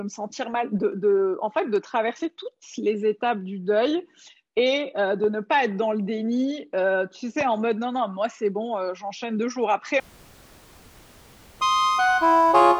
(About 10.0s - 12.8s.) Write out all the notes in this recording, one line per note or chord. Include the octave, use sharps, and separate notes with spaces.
C6 D#6
F#5
E4
F4 G#4 C#5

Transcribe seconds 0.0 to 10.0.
me sentir mal, de, de, en fait, de traverser toutes les étapes du deuil et euh, de ne pas être dans le déni, euh, tu sais, en mode non, non, moi c'est bon, euh, j'enchaîne deux jours après.